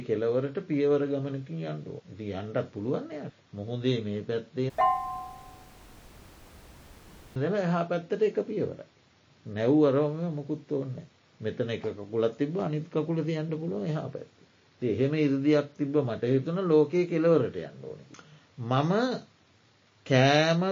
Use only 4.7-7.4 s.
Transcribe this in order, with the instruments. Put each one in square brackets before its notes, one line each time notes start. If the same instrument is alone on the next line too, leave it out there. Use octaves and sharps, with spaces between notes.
[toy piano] E5 F#5 G5 C6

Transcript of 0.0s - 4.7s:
කෙලවරට පියවර ගමනකින් යන්ඩුව ති අන්ඩත් පුළුවන්ය මුහුදේ මේ පැත්තේ